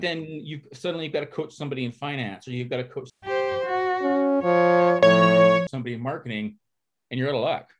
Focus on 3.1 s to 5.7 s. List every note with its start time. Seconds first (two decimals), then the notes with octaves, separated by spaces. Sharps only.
3.25 G4 C5
3.66 F#4
4.02 C#4
4.43 F3 C#5
5.03 A2 F3 C#5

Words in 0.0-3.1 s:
then you suddenly you've got to coach somebody in finance or you've got to coach